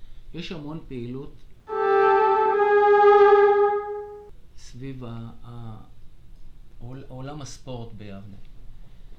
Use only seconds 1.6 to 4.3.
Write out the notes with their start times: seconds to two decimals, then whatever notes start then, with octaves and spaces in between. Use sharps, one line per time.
1.72 G4 A4
2.49 G#4